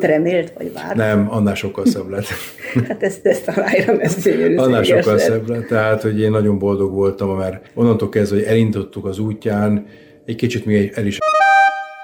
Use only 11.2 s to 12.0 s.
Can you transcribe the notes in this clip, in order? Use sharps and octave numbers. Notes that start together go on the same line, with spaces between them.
D#5
D#6
D#5
G5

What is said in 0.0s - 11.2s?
remélt, vagy várt? Nem, annál sokkal szebb lett. hát ezt, ezt aláírom, ez gyönyörű. Annál sokkal lett. szebb lett, tehát, hogy én nagyon boldog voltam, mert onnantól kezdve, hogy elindítottuk az útján, egy kicsit mi el is